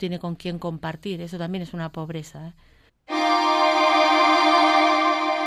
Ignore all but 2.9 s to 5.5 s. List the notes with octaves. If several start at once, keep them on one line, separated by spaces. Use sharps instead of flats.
D#4 F4 G5 C6 D6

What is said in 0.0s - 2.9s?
tiene con quién compartir. Eso también es una pobreza. ¿eh?